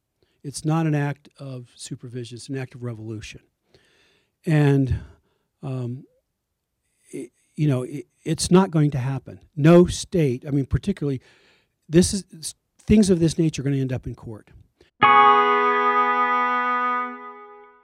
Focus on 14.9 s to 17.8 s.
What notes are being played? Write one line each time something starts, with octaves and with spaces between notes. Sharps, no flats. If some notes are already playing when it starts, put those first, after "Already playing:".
B3 G#4 G#5 C#6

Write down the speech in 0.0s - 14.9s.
It's not an act of supervision, it's an act of revolution. And, um, it, you know, it, it's not going to happen. No state, I mean, particularly, this is things of this nature are going to end up in court.